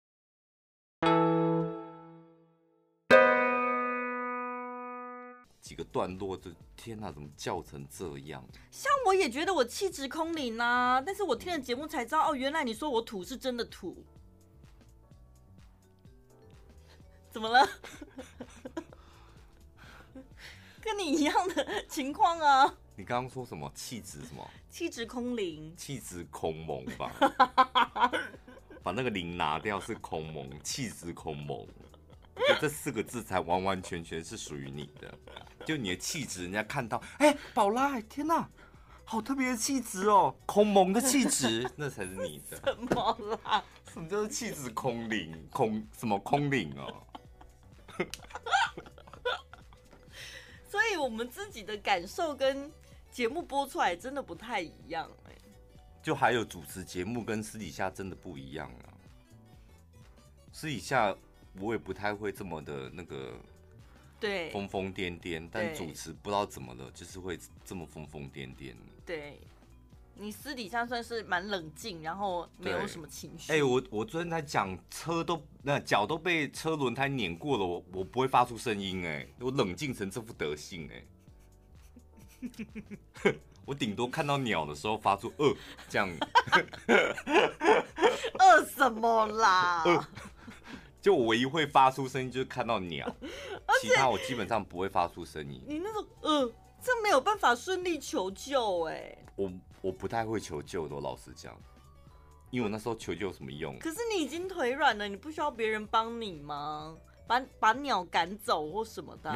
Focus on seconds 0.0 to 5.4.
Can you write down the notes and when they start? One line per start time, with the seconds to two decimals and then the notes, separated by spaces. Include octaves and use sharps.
1.03 E3 A4
3.11 B3 C5 D#5